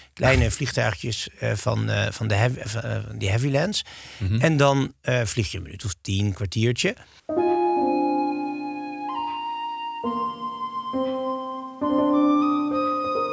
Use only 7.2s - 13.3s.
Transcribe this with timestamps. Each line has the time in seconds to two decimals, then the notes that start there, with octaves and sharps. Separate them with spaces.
7.29 D#4
7.37 F4 G#5
7.76 D4
7.81 C4
9.08 C6
9.14 A#5
10.04 A#3 C6
10.93 C4
11.81 D4 C6
11.89 C4
11.98 D4
12.12 D6
12.41 D#6
12.71 C5 D#6
13.04 C5
13.15 A#4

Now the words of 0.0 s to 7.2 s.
Kleine vliegtuigjes eh, van, eh, van de heavy, die Heavylands. Mhm. En dan vlieg je een minuut of tien, kwartiertje.